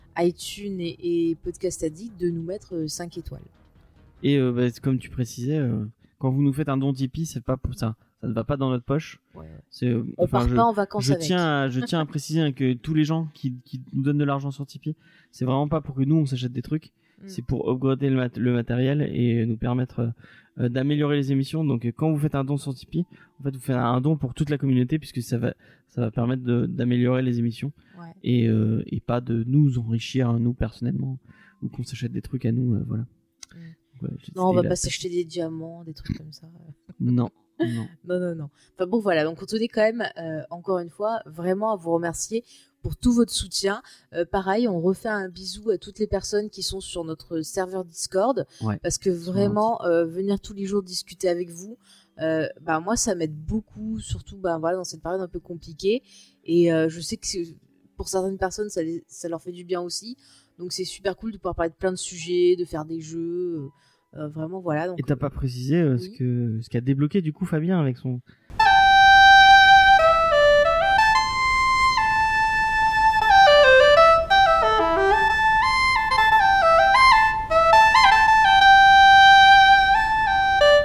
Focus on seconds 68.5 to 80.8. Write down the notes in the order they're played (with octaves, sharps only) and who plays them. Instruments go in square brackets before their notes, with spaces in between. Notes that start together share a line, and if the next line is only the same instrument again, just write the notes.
[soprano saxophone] A5
G5
E5
D5
E5
G5
A5
C6
A5
A5
G5
D5
C5
D5
E5
G5
E5
A4
E4
G4
A5
A5
C6
A5
C6
A5
A5
G5
E5
G5
C6
A5
E5
A5
C6
G5
A5
A5
G5
G5
A5
G5
D5